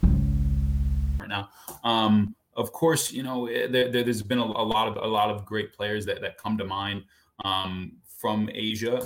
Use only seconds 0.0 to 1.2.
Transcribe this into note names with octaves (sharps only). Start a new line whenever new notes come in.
G#1 C#2